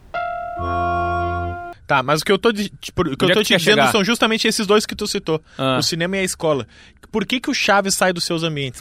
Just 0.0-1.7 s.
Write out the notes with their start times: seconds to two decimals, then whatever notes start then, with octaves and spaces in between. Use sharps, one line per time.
0.14 E5 F5
0.59 F2 F4 C#6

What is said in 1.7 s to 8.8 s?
Tá, mas o que eu tô, tipo, o que eu é tô te dizendo chegar? são justamente esses dois que tu citou. Ah. O cinema e a escola. Por que, que o Chaves sai dos seus ambientes?